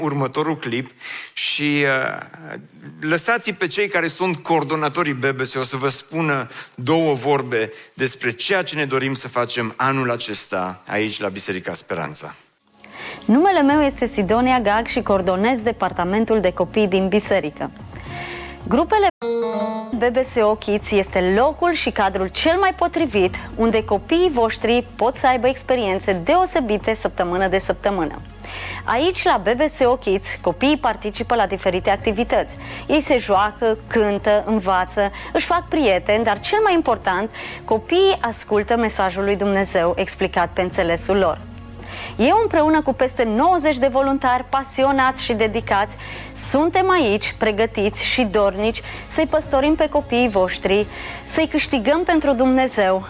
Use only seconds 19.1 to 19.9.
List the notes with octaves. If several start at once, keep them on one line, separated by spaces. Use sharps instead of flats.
A#3
A3
G#3
A3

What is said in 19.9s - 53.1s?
BBSO Kids este locul și cadrul cel mai potrivit unde copiii voștri pot să aibă experiențe deosebite săptămână de săptămână. Aici, la BBSO Kids, copiii participă la diferite activități. Ei se joacă, cântă, învață, își fac prieteni, dar cel mai important, copiii ascultă mesajul lui Dumnezeu explicat pe înțelesul lor. Eu împreună cu peste 90 de voluntari pasionați și dedicați, suntem aici pregătiți și dornici să-i păstorim pe copiii voștri, să-i câștigăm pentru Dumnezeu